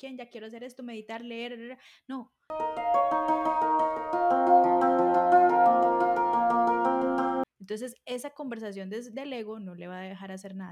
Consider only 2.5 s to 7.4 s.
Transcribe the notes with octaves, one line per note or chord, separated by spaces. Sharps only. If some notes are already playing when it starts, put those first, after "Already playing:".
Already playing: D#4 D#5
A#4
F5
C#5
D#4
D#4
D#4
A#4
D#4
A#4
F4
C4
F4
F3
C4
F3
F4
F4
A#4
A#3
A#3
F4
A#4
A#3
A#3
A#4
C4
C4
C4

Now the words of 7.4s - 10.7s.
Entonces, esa conversación desde el ego no le va a dejar hacer nada.